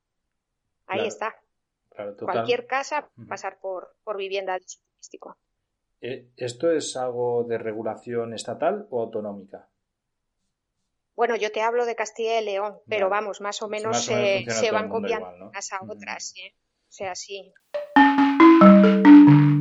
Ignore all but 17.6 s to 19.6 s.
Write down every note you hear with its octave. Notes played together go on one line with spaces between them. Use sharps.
D5
C#4
C#4
E4
G3
A4
D4
D3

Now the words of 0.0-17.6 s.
Ahí está. Cualquier casa pasar por, por vivienda de uso turístico. Eh, ¿Esto es algo de regulación estatal o autonómica? Bueno, yo te hablo de Castilla y León, pero vamos, más o menos, se, van copiando unas a otras. ¿eh? O sea, sí.